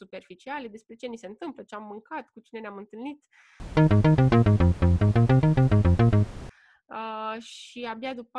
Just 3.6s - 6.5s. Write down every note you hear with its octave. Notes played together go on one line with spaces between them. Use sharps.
D#3
G#2
D#3
C3
A#2
G#2
F2
F2
G#2
A#2
C3
D#3
C3
G#2
F2
A#2
G#2